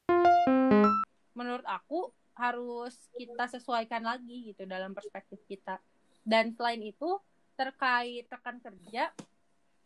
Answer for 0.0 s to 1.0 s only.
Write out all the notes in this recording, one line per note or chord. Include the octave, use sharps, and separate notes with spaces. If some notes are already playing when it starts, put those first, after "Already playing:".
F4
F5
C4
G#3
E6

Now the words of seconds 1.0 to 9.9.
menurut aku harus kita sesuaikan lagi gitu dalam perspektif kita. Dan selain itu terkait rekan kerja